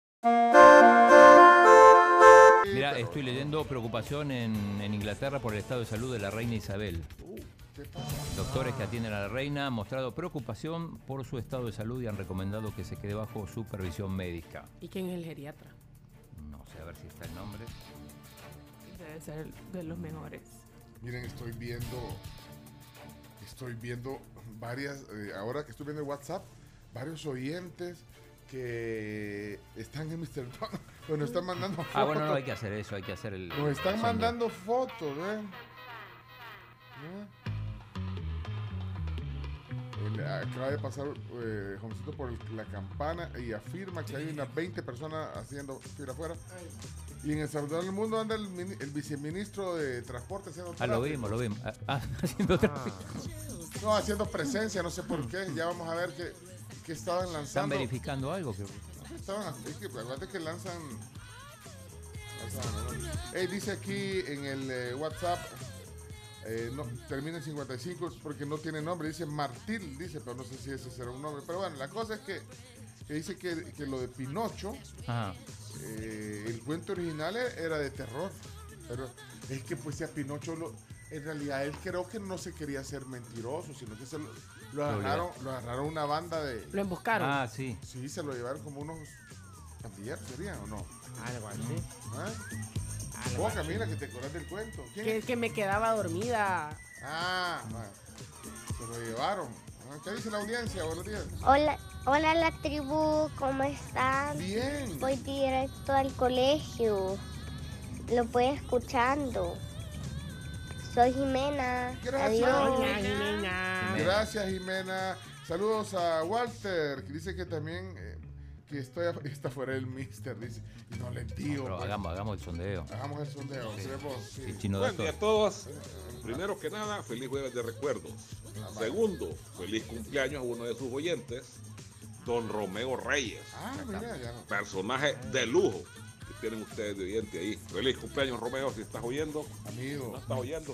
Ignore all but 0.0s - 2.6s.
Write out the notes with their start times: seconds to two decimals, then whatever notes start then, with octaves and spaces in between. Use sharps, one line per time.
0.24 A#3
0.53 D4 F4 C5
0.81 A#3
1.08 D4 F4 C5
1.36 F4
1.64 A4 C5
1.93 F4
2.20 A4 C5